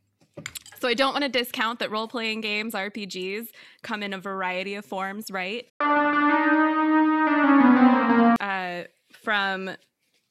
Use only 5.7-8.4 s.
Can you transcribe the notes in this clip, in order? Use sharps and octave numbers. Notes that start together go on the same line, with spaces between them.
D4
D4
D4
D#4
D4
C#4
B3
C4
A#3
A#3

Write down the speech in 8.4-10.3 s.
Uh, from